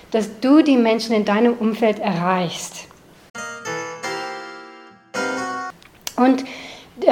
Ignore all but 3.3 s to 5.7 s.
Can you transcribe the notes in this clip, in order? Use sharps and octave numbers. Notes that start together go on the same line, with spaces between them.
A#3 D#5
E3 A4
A#3 E4 F4 G4 A#4 C5
C3 A#3 D#4 B4 F5 F#5
F#4 F#5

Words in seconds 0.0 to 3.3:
dass du die Menschen in deinem Umfeld erreichst.